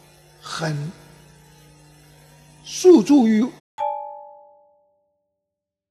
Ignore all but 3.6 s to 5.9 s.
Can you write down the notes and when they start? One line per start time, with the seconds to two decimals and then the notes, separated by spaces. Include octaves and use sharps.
3.78 D5 G#5 A5